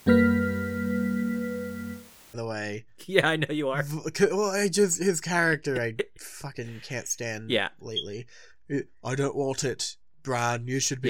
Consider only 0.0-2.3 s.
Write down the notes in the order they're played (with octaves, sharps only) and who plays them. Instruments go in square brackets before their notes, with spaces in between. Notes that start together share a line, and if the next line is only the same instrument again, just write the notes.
[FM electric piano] F#2 G3 A#3 B4 F6 B6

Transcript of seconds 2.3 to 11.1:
the way. yeah, I know you are. Well, I just his character, I fucking can't stand. Yeah. Lately, I don't want it, Bran. You should be